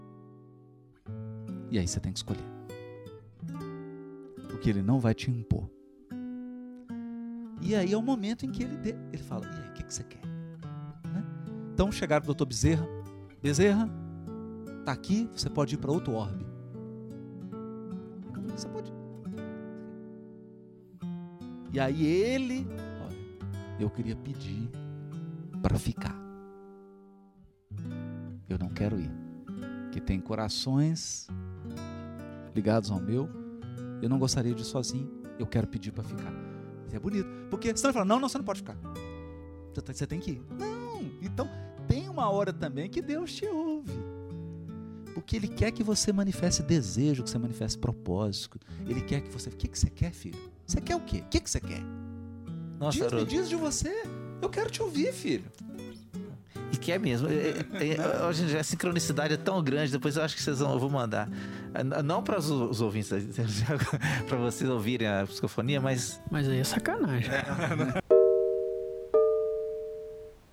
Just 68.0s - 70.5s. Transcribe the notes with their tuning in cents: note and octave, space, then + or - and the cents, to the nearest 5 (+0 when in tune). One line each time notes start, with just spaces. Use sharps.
G4 -30 A#4 +0 D#5 +0
A4 +0 D#5 -30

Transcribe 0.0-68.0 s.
E aí você tem que escolher. Porque ele não vai te impor. E aí é o momento em que ele, ele fala: e aí, o que, que você quer? Né? Então chegaram o doutor Bezerra: Bezerra, tá aqui, você pode ir para outro orbe. Você pode. E aí ele, olha, eu queria pedir para ficar. Eu não quero ir. Que tem corações ligados ao meu. Eu não gostaria de ir sozinho. Eu quero pedir para ficar. Isso é bonito. Porque senão ele fala: não, não, você não pode ficar. Você tem- Você tem que ir. Não. Então tem uma hora também que Deus te ouve. Porque Ele quer que você manifeste desejo, que você manifeste propósito. Ele quer que você. O que, que você quer, filho? Você quer o quê? O que, que você quer? Nossa, diz, me diz de você. Eu quero te ouvir, filho. Que é mesmo. É, é, é, hoje em dia a sincronicidade é tão grande, depois eu acho que vocês vão, eu vou mandar. Ah, Não para os, os ouvintes, para vocês ouvirem a psicofonia, mas, Mas aí é sacanagem.